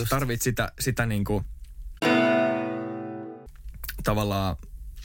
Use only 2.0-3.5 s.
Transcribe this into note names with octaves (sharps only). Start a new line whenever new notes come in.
A2 C3 B3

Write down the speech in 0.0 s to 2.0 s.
Sä tarvit sitä, sitä niin kuin,